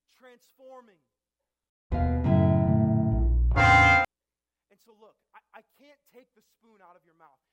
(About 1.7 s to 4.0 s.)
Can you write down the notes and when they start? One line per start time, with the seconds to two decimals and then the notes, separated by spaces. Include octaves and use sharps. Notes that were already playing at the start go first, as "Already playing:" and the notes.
1.92 D#2 B2 F5
2.24 F#2 A2 C#3 E4
2.67 A#2 D3 A3
3.12 A#1
3.56 E2 A2 C#3 B3 C4 D4 A#4 F5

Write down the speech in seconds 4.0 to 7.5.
And so, look, I, I can't take the spoon out of your mouth.